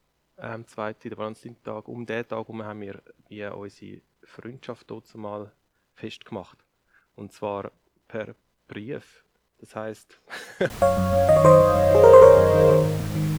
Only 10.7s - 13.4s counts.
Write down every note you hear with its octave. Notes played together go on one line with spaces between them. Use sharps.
F#2 C#5 F5
F#2
F#2
D#3 D#5
C#5
D#3 C5 D#5
D#3
F#2
D#3 G#4
D#3 A#4
C5
D#3 A#4 C#5
F#2
D#3
D#3
G#2
G#2
D#3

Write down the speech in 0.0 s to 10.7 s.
ähm, zweite, der Valentintag, um diesen Tag herum haben wir wie unsere Freundschaft dort mal festgemacht. Und zwar per Brief. Das heißt,